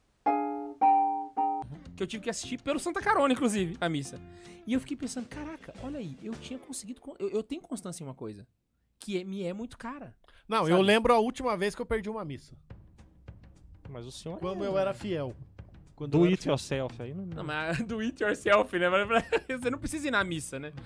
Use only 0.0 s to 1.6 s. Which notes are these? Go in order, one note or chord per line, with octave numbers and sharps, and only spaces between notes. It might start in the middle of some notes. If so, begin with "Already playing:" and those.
D4 G#4 F5 G#5
D4 G#4 G5 A#5
D4 G#4 G5 A#5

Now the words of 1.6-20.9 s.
Que eu tive que assistir pelo Santa Carona, inclusive, a missa. E eu fiquei pensando, caraca, olha aí, eu tinha conseguido. con- Eu, eu tenho constância em uma coisa. Que é- me é muito cara. Não, Sabe? eu lembro a última vez que eu perdi uma missa. Mas o senhor. Quando é- eu era fiel. Quando Do it yourself aí. Não, Não, mas do it yourself, né? Você não precisa ir na missa, né?